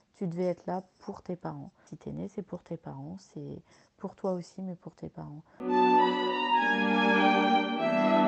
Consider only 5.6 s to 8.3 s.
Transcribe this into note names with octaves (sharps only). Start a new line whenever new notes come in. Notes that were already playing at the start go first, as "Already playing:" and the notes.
Already playing: F#3 B3 D4
A5
B5
A#5
G3 A#3 D4 G#5
G#5
G5
E3 G3 B3 D4 E5